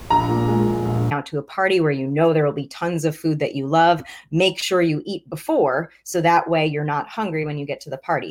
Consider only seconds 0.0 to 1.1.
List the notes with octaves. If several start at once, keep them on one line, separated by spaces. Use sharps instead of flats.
A#1 A#5
A#2
G#3
A#1
A#1